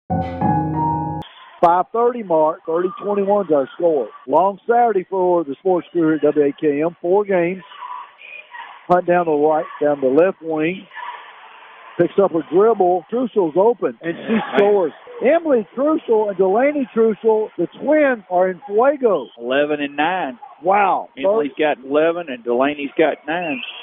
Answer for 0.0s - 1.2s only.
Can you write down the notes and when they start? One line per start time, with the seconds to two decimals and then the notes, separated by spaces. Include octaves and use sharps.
0.10 F2 F#5
0.41 D#3 G#5
0.74 A#5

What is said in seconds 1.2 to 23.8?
530 mark, 30-21 is our score. Long Saturday for the sports crew at WAKM. Four games. Hunt down the right, down the left wing. Picks up a dribble. Trussell's open, and she scores. Emily Trussell and Delaney Trussell, the twins, are in fuego. 11 and 9. Wow. Emily's got 11 and Delaney's got 9.